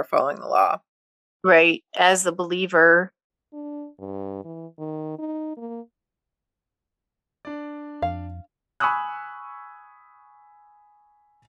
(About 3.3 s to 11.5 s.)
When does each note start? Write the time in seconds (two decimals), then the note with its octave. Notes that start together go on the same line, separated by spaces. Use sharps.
3.53 D4
4.00 G2
4.45 E3
4.79 D#3
5.19 D#4
5.57 A#3
7.45 D4 D5
8.02 F2 F5
8.80 G#5 B5 C#6 D#6 E6 F#6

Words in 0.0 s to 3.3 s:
following the law. Right. As the believer,